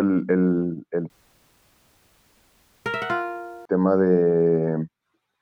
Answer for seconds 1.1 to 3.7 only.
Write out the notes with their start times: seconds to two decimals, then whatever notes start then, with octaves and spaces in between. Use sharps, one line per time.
2.86 A#4
2.94 E5
3.02 F#5
3.10 F4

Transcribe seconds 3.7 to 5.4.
tema de,